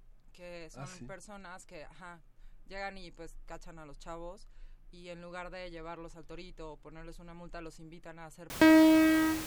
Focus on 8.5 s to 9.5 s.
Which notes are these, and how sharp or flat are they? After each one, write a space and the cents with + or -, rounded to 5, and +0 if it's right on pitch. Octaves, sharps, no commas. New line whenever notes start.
D#4 +30